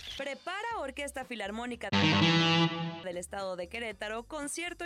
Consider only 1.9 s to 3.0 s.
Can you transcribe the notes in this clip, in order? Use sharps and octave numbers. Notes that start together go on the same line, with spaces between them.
G2
D#3
G2
E3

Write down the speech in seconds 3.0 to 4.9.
del Estado de Querétaro concierto